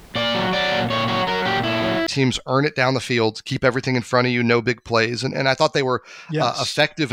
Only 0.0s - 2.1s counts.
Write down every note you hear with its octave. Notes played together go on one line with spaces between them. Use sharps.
A#2 D5
F#3
F#3 D5
A#2
A#2 C#5
F#3 C#5
F#3 A#4
A#2 G4
A#2 E4
F#3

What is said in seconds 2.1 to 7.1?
teams earn it down the field, keep everything in front of you, no big plays. And, and I thought they were uh, yes. uh, effective